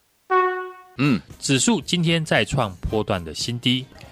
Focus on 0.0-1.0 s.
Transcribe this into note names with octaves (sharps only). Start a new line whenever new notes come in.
F#4